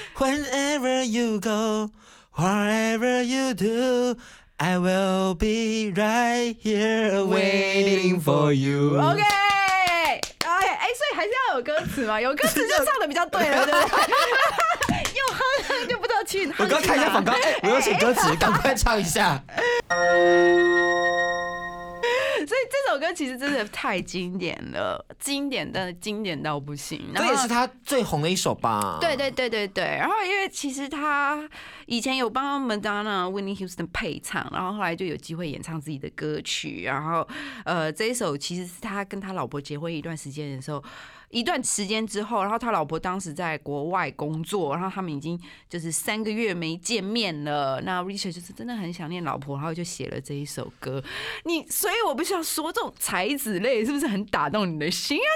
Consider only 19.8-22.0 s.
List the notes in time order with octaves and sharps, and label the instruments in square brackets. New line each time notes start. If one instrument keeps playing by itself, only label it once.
[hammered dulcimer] F3 F4 [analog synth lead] A#6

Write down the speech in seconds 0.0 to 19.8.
Whenever you go, wherever you do, I will be right here waiting for you. OK。OK，哎，所以还是要有歌词嘛，有歌词就唱的比较对了，对不对？去。我刚看一下广告，哎、我要写歌词， 赶快唱一下。